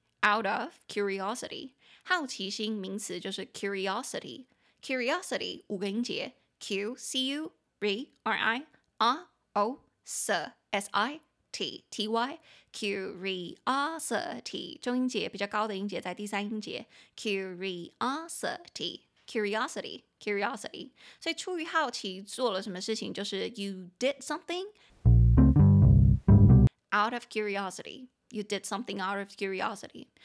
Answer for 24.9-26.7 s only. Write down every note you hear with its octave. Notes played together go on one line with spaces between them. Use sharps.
A#1
C#2 A3 C4
G2 D3
G1 C2
F#1 D2 G#2 G3
C2 B2 G3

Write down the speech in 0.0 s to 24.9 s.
out of curiosity，好奇心名词就是 curiosity。curiosity 五个音节 ，q c u r i r o s s i t t y curiosity 中音节比较高的音节在第三音节 curiosity curiosity curiosity 所以出于好奇做了什么事情，就是 you did something